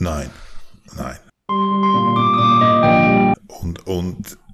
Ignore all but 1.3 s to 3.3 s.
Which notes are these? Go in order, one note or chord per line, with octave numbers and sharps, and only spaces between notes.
G3 C6
G3
C6
A#2
A#2 D6
D#6
A#2 D6
A#2 D#5
A#1 G5
G3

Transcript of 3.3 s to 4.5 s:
Und, und